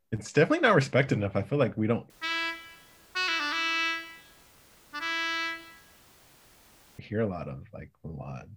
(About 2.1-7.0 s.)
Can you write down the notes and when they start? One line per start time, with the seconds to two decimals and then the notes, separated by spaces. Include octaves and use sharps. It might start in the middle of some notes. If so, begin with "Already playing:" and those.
2.22 E4
3.16 F#4
3.28 E4
3.40 D4
3.53 E4
4.94 D4
5.00 E4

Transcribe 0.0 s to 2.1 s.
It's definitely not respected enough. I feel like we don't